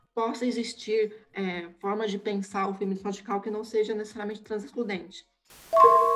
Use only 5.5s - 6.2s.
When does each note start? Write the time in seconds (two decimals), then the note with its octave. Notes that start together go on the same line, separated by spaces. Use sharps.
5.73 E5
5.77 C#6
5.80 C6
5.84 A#4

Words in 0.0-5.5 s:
possa existir é, formas de pensar o feminismo radical que não seja necessariamente trans-excludente.